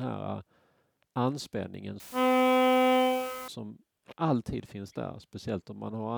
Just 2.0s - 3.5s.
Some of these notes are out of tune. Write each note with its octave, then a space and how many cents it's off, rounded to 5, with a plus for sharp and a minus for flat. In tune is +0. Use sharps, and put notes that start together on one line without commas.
C4 -40